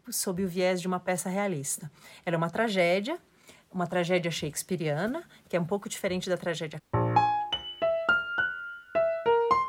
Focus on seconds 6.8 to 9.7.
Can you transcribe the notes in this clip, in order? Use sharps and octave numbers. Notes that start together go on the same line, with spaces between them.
A#1
G#5
F#7
E5
F6
F#6
E5
A#4
C6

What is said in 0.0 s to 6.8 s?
sob o viés de uma peça realista. Ela é uma tragédia, uma tragédia shakespeariana, que é um pouco diferente da tragédia